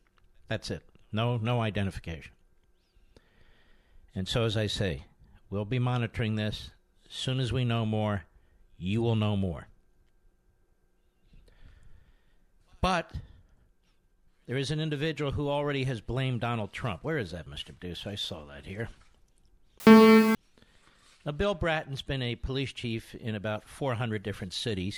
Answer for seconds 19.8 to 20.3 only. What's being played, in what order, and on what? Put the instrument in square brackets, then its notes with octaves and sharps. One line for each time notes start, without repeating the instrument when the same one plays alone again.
[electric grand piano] A3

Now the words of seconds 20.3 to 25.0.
Now, Bill Bratton's been a police chief in about 400 different cities.